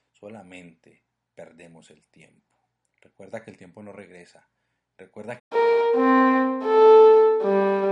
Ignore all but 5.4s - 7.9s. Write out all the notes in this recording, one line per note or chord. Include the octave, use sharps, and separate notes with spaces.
A#4
C4
A4
G3